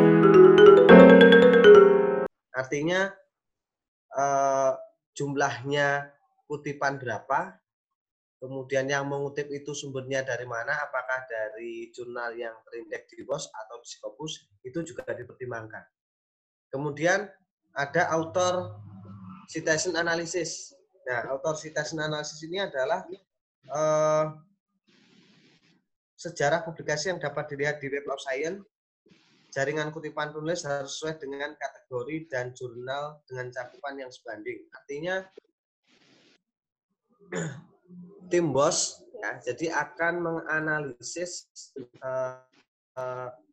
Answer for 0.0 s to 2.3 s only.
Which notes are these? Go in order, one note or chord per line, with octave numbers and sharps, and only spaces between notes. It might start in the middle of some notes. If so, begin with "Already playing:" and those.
Already playing: E3 G#3 B3
G4
F#4
G4
G#4
G4
B4
F#3 A3 C4 A#4
B4
A#4
A#4
A#4
B4
A#4
G#4
G4